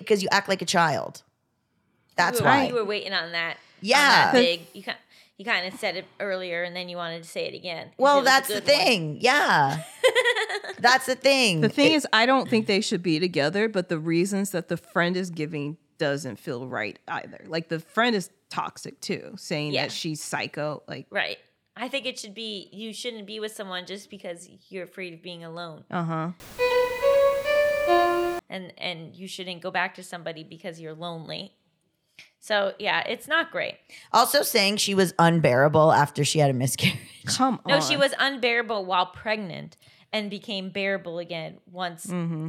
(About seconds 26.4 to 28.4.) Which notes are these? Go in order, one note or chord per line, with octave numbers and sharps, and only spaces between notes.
B4
C#5
D5
F4